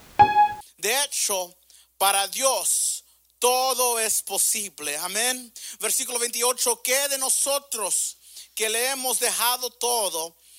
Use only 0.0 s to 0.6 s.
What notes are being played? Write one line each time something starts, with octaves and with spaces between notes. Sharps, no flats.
G#5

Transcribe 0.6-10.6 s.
De hecho, para Dios todo es posible. Amén. Versículo 28, ¿qué de nosotros que le hemos dejado todo